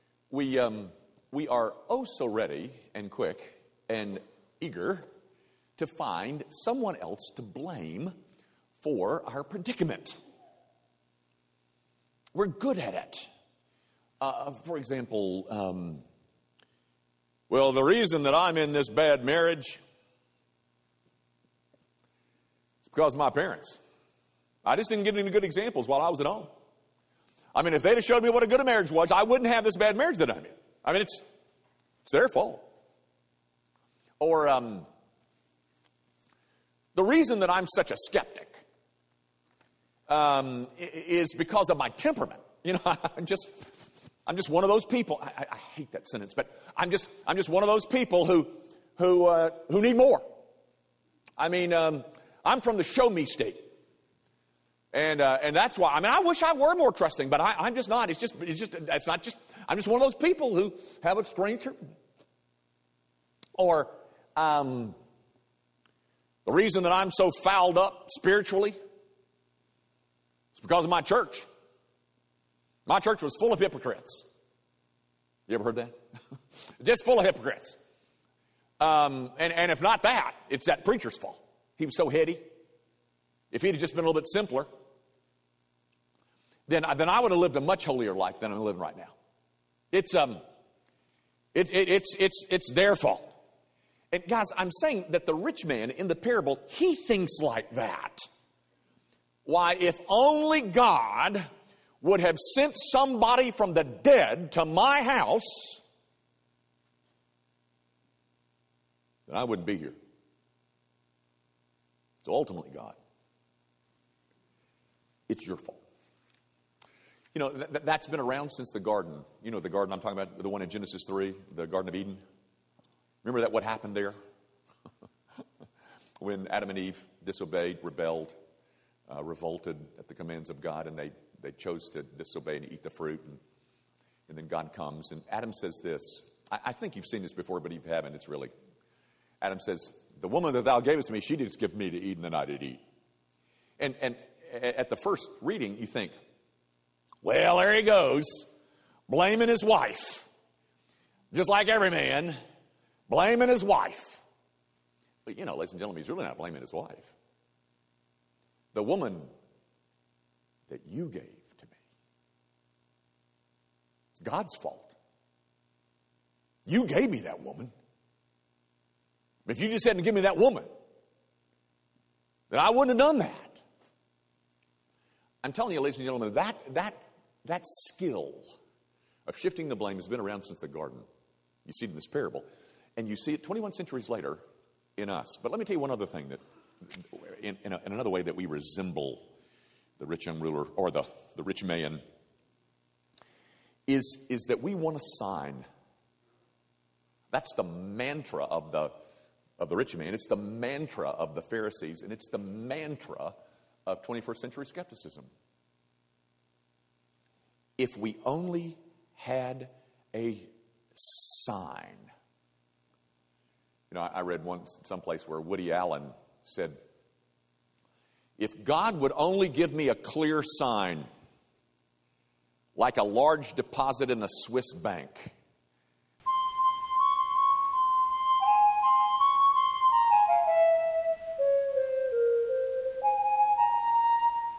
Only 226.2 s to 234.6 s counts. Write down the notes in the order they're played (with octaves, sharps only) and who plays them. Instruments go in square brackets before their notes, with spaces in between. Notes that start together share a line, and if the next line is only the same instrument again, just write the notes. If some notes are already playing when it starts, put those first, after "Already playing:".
[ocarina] C6
C6
C#6
C6
C#6
C6
C6
G5
G#5
C6
C#6
C6
A#5
G#5
F5
E5
C#5
C5
A#4
C5
C5
G#5
G#5
G#5
A#5
A#5